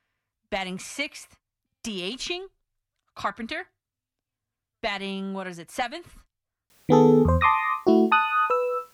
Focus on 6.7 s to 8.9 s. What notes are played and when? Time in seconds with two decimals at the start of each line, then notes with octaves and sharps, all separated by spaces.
6.89 D#3 B3 G#4 A4
7.25 E2 C5
7.41 A5 C6 D6 D#6 A#6
7.87 A3 E4 F#4
8.12 A5 D#6 F#6
8.50 B4 E6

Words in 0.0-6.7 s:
Batting sixth, DHing, Carpenter. Batting, what is it, seventh,